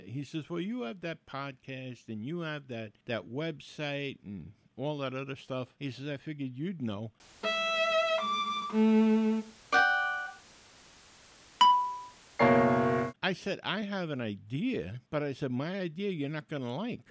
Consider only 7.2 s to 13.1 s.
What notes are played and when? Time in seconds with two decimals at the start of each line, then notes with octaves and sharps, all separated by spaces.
7.44 E5
8.21 D6
8.72 A3
9.72 D5 F#5 G5
11.61 B5
12.39 F#1 B2 A#3 A#4 C#5 C7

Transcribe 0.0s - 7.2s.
He says, well, you have that podcast and you have that, that website and all that other stuff. He says, I figured you'd know.